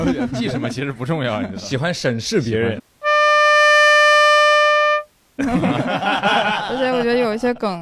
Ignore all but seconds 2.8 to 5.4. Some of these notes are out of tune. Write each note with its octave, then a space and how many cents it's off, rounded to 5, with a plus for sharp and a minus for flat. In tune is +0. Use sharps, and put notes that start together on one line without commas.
D5 +30